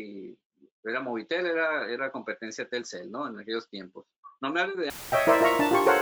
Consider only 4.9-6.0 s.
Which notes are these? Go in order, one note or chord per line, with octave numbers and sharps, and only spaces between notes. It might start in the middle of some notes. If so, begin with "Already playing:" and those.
C#5 D#5 E5 G5
E4 A#4 C5 D5 E5
F4 A#4 E5 A#5 C#6
D4 A5
F4 G4 C#6
A4 A#4 C5 C#5 F5 F#5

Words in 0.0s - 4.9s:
y era Movitel, era, era competencia Telcel, ¿no? En aquellos tiempos. No me hables de